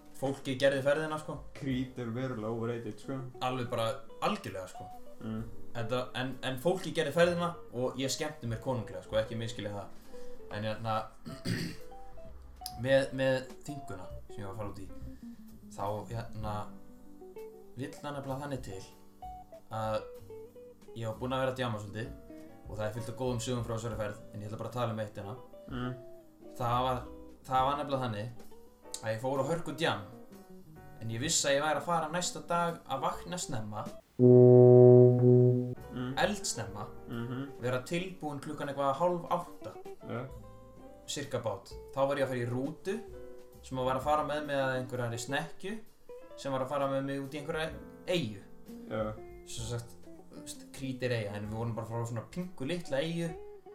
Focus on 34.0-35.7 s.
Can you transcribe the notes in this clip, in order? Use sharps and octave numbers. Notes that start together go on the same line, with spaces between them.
B2
B2